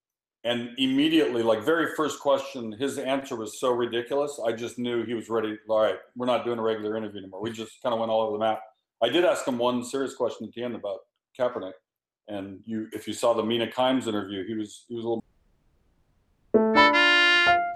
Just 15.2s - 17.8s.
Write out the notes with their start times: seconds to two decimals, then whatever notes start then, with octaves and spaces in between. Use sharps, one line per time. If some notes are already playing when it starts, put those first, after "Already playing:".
16.54 A3
16.75 D4 A4 B5
16.94 F4
17.47 F5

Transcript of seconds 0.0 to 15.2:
And immediately, like very first question, his answer was so ridiculous. I just knew he was ready. All right, we're not doing a regular interview anymore. We just kind of went all over the map. I did ask him one serious question at the end about Kaepernick, and you, if you saw the Mina Kimes interview, he was he was a little